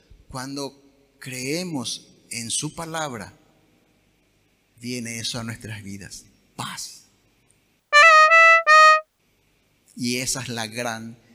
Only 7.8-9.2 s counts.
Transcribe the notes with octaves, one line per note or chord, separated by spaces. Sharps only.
D5
E5
D#5
E5
D#5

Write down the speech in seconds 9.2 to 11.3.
Y esa es la gran